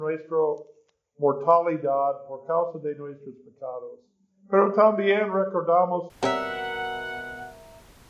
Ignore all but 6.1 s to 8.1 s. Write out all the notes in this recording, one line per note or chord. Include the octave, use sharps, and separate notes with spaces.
B2 G3 C4 A#4 C#5 E5 F#5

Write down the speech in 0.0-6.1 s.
nuestra mortalidad por causa de nuestros pecados. Pero también recordamos